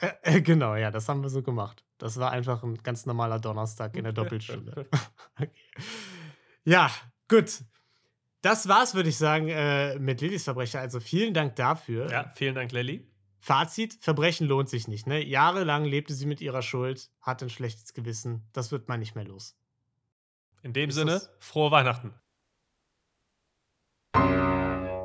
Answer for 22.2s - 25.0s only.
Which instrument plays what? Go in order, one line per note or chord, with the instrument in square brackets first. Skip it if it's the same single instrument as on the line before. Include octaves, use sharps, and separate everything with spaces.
[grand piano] C2 C6 [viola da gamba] F#2